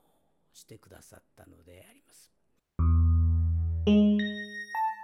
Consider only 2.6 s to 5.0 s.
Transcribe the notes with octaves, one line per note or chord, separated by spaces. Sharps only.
E2
G#3
A#6
A5